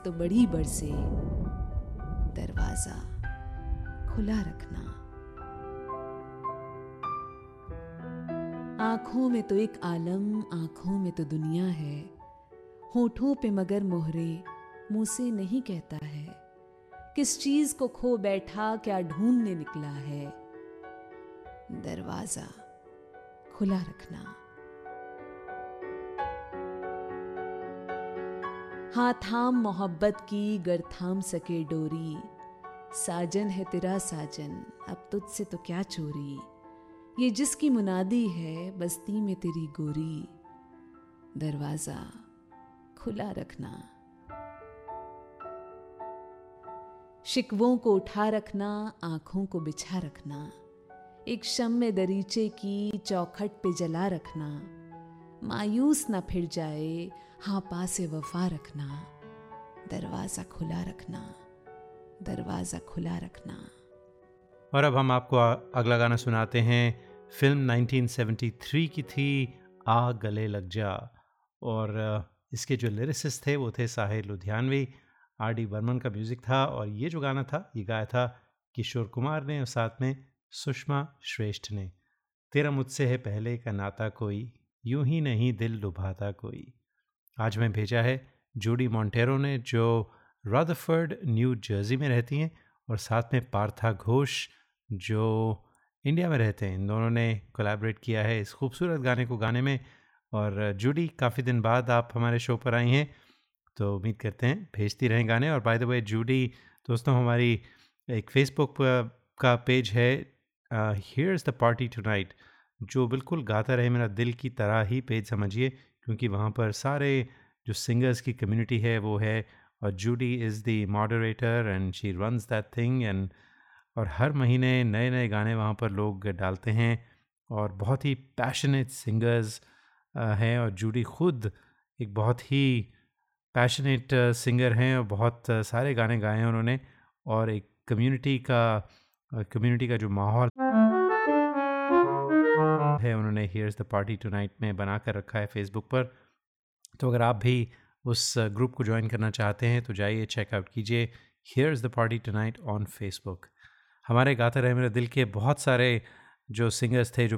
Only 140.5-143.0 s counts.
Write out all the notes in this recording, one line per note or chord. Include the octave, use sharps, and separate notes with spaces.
C4
A3
F#4
A4
D4
C#4
F4
C#3
D#4
A#4
D#3
D3